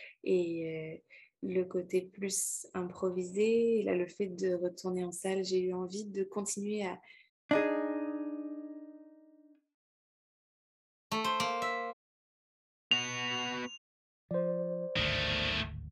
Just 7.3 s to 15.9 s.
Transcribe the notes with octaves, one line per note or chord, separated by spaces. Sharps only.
D4 D#4 G#4
A3
C5
A#3
E5
B3 F#4 F7
F3 C5 D5
D1 G#1 D2 D#3 A3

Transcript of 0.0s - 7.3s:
et euh, le côté plus improvisé. Là, le fait de retourner en salle, j'ai eu envie de continuer à